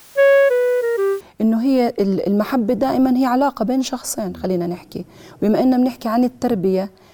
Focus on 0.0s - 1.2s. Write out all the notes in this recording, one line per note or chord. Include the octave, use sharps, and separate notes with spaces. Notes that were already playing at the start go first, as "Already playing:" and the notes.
C#5
B4
A#4
G4